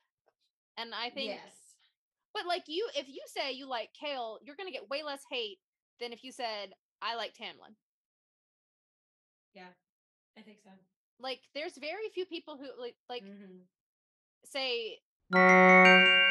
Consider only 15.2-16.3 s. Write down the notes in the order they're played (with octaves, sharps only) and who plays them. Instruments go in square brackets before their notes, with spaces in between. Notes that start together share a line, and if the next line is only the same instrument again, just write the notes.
[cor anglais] F#3 [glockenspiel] F6 B6
[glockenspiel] C7
C#7
G6 D7 F7
F7